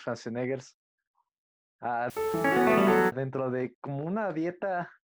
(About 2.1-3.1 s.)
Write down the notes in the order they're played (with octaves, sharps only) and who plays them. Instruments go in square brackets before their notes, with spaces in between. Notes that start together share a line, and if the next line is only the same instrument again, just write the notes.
[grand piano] A4
E3
[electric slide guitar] C#4
[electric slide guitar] B3 [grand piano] F#4
[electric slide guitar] A3 [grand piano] B3
[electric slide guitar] G3
[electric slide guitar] F#3 [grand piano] A4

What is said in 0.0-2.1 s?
Schwarzenegger, ah,